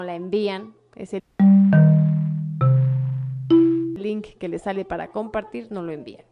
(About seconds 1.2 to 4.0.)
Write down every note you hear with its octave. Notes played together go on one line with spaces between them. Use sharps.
G3
D#3
C3
E4